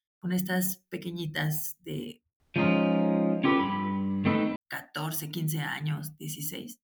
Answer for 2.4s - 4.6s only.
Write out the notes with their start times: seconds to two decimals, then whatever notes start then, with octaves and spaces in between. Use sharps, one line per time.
2.56 F3 G#3 C#4 D#4 F4
3.44 C#4 F4 G4 A4 B4
3.59 G2 B5
4.25 A3 C4 D#4 A4 B4